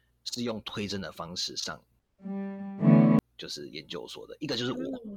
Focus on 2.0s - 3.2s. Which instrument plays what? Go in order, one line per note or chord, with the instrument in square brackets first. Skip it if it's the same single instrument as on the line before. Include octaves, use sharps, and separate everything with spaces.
[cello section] G3
D3 E3 A3 B3 C#4